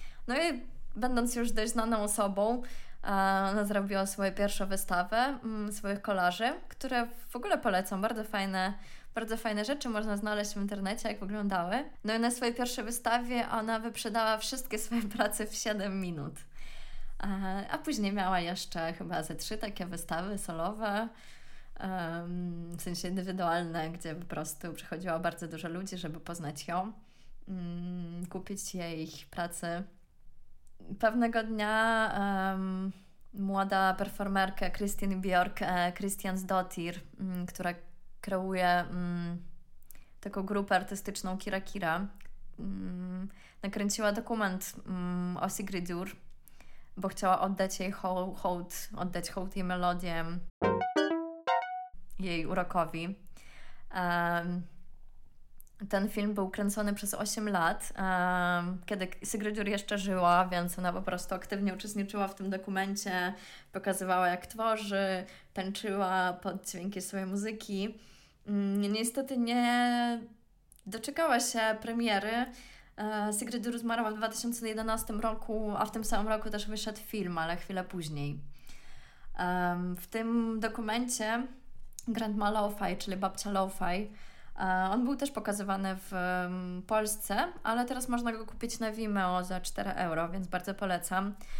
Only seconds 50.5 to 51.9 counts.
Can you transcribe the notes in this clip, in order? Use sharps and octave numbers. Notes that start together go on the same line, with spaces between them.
C2 G2 F#3 G#3 A#4 C5
F#5
D#4 G4 D5 F#6 G#6
E4
C5 F5 F#5 A#5
F#5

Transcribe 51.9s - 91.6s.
jej urokowi. Um, ten film był kręcony przez 8 lat, um, kiedy Sigridur jeszcze żyła, więc ona po prostu aktywnie uczestniczyła w tym dokumencie, pokazywała jak tworzy, tańczyła pod dźwięki swojej muzyki. Um, niestety nie doczekała się premiery. Uh, Sigridur zmarła w 2011 roku, a w tym samym roku też wyszedł film, ale chwilę później. W tym dokumencie Grandma Lo-Fi, czyli babcia Lo-Fi, E, on był też pokazywany w Polsce, ale teraz można go kupić na Vimeo za 4 euro, więc bardzo polecam.